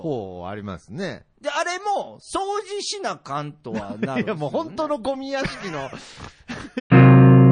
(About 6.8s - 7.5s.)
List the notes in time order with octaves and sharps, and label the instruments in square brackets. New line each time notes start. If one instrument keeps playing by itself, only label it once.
[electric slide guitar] C3 D#3 F#3 F4